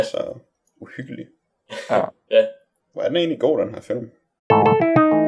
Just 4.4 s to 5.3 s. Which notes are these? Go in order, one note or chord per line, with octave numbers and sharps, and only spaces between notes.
G#2 E3 A3 A4
A4
E4
D#4
E3 A3